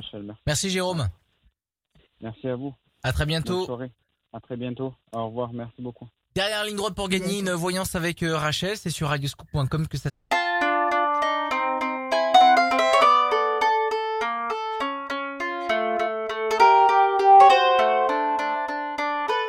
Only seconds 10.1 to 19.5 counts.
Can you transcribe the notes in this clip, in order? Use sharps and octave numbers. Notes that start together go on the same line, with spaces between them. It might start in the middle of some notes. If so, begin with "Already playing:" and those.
F4 A5
D4
D4
D#4
C4
C4
E4 G#5
F#5
C4
F5
C4
E5
C#5
B3 D5
A4
A4
A4
A#3
A4
C#4
C#4
F4
A3
A3
A3
A4
G4 A#4
G4
G4
C#5
F#4 C5
A3
D4
D4
D4
D4
A4 B4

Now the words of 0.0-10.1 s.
Rachel. Merci. Jérôme. Merci à vous. À très Bonne bientôt. soirée. À très bientôt. Au revoir. Merci beaucoup. Derrière ligne droite pour gagner une voyance avec euh, Rachel, c'est sur radioscoop.com que ça